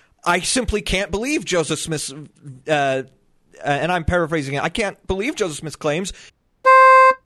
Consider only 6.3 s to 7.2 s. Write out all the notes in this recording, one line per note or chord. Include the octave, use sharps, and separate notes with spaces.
C5